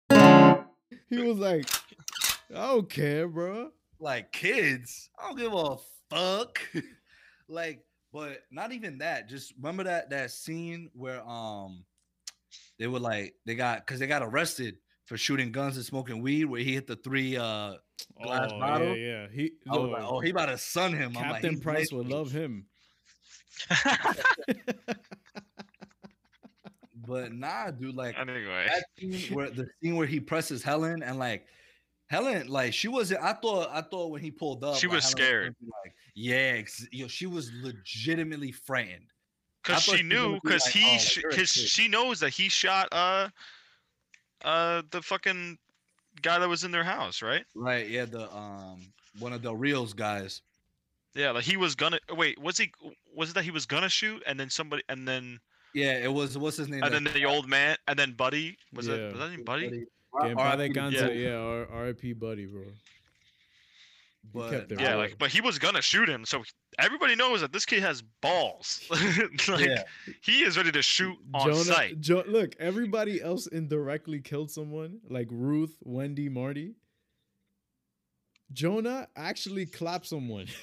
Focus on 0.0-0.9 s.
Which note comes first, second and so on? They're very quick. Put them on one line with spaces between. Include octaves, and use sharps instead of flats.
C#4 G#3 D3 F3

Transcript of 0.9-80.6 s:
he was like, I don't care, bro. like kids. I don't give a fuck. like, but not even that. Just remember that that scene where um they were like they got because they got arrested for shooting guns and smoking weed where he hit the three uh Glass oh, bottle? Yeah, yeah. He I was no, like, oh he about to sun him. I'm like, Captain Price would making- love him. But nah, dude, like anyway. that scene where the scene where he presses Helen and like Helen, like she wasn't. I thought, I thought when he pulled up, She like, was Helen scared. gonna Like, yeah, yo, she was legitimately frightened. Because she she knew, be because like, he, oh, like, sh- you're a cause she knows that he shot uh, uh, the fucking guy that was in their house, right? Right? Yeah, the um one of the Rios guys. Yeah, like he was gonna wait. Was he? Was it that he was gonna shoot, and then somebody, and then Yeah, it was. What's his name? and then the old man, and then Buddy was it? Was that name Buddy? Que en paz R.I.P. to descanse, Buddy. yeah, R- R.I.P. Buddy, bro. But kept Yeah, real. like, but he was gonna shoot him, so everybody knows that this kid has balls. like, Yeah. he is ready to shoot on Jonah, sight. Jo- look, everybody else indirectly killed someone, like Ruth, Wendy, Marty. Jonah actually clapped someone.